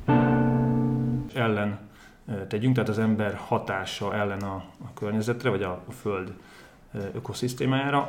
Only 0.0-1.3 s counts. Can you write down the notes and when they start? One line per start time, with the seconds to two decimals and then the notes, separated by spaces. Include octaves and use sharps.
0.08 C3 A#3 B3 D4 A4 A5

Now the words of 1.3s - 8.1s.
ellen tegyünk, tehát az ember hatása ellen a, a környezetre, vagy a, a föld ökoszisztémájára,